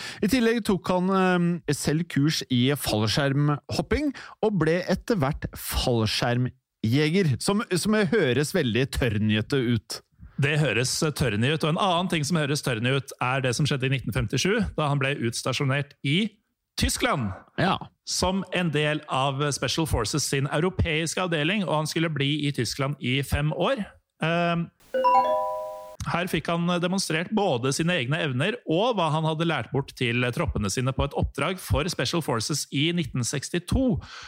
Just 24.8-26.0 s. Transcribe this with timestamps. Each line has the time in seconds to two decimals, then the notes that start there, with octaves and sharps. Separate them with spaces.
24.94 C5
25.04 B5
25.14 G5
25.24 D#5